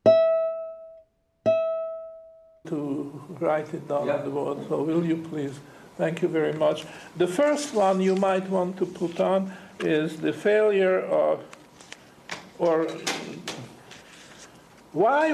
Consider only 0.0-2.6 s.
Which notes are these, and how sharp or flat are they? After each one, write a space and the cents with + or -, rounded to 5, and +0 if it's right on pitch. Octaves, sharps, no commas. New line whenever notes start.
E5 -20
E5 -20